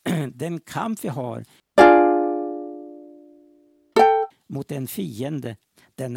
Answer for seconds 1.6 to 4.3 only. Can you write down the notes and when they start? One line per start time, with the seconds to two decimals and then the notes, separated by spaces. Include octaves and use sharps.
1.78 D4 F4 G#4 D5
3.96 A4 G5